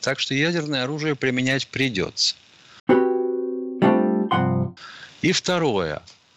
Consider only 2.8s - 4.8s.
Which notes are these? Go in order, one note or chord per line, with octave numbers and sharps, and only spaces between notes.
C4 F#4 G4 B4 C#5
G3 A3 C4 D4 F4 D5
G2 C3 F3 F#5 C6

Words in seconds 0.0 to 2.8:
Так что ядерное оружие применять придется.